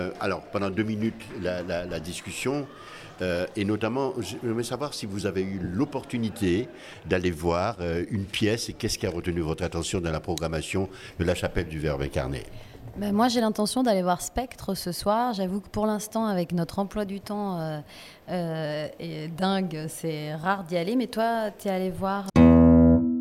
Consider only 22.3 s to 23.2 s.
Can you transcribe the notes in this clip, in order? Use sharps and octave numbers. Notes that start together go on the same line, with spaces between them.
E2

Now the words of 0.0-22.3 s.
alors pendant deux minutes, la discussion euh, et notamment, je voudrais savoir si vous avez eu l'opportunité d'aller voir euh, une pièce et qu'est-ce qui a retenu votre attention dans la programmation de la chapelle du Verbe incarné. Ben, moi, j'ai l'intention d'aller voir Spectre ce soir. J'avoue que pour l'instant, avec notre emploi du temps euh, euh, et dingue, c'est rare d'y aller. Mais toi, tu es allé voir.